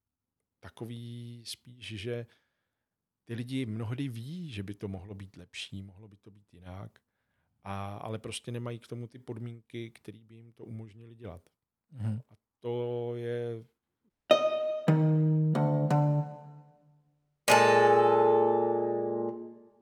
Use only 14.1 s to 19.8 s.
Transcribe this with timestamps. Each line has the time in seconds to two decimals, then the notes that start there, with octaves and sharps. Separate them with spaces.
14.31 D#5
14.88 D#3
15.55 D2
15.90 D3
17.48 A#2 G#3 A4